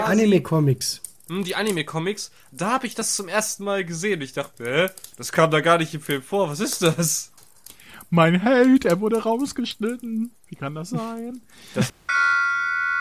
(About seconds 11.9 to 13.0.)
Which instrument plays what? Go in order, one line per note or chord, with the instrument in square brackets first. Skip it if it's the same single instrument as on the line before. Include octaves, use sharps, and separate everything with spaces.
[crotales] C#6 F6 F#6 B6 C#7 D#7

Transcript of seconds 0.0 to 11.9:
Anime-Comics. Hm, die Anime-Comics. Da habe ich das zum ersten Mal gesehen. Ich dachte, hä, das kam da gar nicht im Film vor. Was ist das? Mein Held, er wurde rausgeschnitten. Wie kann das sein? Das